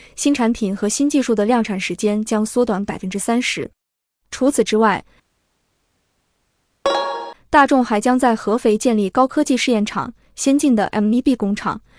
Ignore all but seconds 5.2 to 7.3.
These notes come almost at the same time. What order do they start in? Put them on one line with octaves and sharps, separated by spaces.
C#5 A#4 G#5